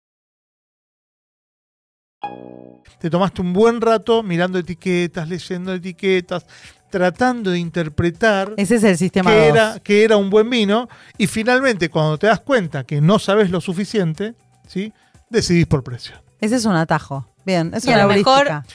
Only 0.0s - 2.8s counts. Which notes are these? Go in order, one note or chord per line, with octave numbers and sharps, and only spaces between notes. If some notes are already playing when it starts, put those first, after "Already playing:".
B1 G#5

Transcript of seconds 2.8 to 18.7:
te tomaste un buen rato mirando etiquetas, leyendo etiquetas, tratando de interpretar Ese es el sistema que 2. era, que era un buen vino, y finalmente cuando te das cuenta que no sabes lo suficiente, ¿sí? decidís por precio. Ese es un atajo. Bien, es Y a una lo mejor.